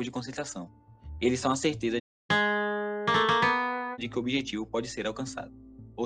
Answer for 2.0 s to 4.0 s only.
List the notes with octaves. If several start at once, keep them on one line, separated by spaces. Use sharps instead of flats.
G#3
A#3
A3
A#3
B3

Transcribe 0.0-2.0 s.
de concentração. Eles são a certeza